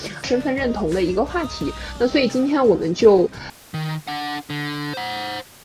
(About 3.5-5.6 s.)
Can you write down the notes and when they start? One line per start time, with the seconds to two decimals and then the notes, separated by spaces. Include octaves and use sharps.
3.74 D#3
4.08 D4 F#5
4.50 D3
4.93 C5 F#5